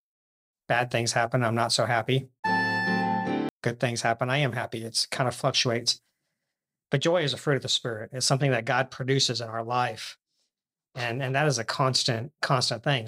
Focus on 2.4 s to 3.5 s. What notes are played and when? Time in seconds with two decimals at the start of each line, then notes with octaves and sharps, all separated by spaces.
2.44 A2 F#3 A3 C4 A5
2.85 A2 F#3 A3 C4
3.25 D3 A3 C4 E4 G4